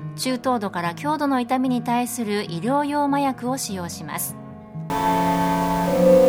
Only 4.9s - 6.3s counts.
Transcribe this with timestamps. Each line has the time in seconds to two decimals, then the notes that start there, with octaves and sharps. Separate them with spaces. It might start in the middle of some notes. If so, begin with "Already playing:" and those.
Already playing: C#3 F3 A3
5.87 C#5
5.91 F#3 B3 D4 F4 C5